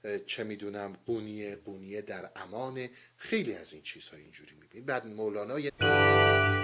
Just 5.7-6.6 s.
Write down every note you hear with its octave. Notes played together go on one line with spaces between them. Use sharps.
G2 D3 E3 G4 F#6 D#7 F#7